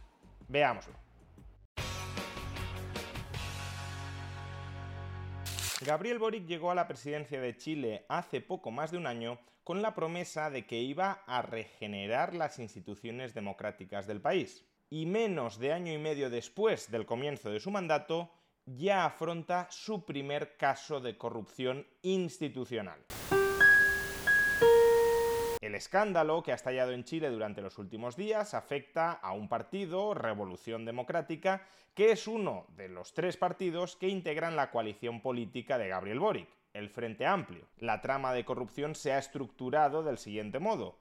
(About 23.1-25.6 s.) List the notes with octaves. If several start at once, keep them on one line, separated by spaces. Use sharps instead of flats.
G4
G#6
G#6
A#4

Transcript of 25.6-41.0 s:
El escándalo que ha estallado en Chile durante los últimos días afecta a un partido, Revolución Democrática, que es uno de los tres partidos que integran la coalición política de Gabriel Boric el Frente Amplio. La trama de corrupción se ha estructurado del siguiente modo.